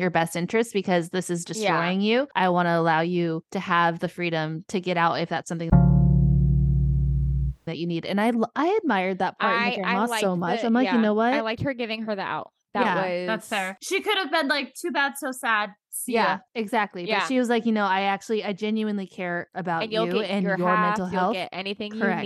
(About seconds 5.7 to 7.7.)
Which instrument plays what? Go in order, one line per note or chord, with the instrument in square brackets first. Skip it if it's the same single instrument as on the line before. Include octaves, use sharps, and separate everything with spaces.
[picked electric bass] B1 C#3 F3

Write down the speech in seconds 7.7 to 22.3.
that you need." And I I admired that part in the grandma so much. the- I'm like, you know what? I liked her giving her the out. That Yeah, was That's fair. She could have been like, too bad, so sad. See yeah, ya. exactly. Yeah. But she was like, you know, I actually, I genuinely care about And you'll you get and your, your, half, mental you'll health. get anything Correct.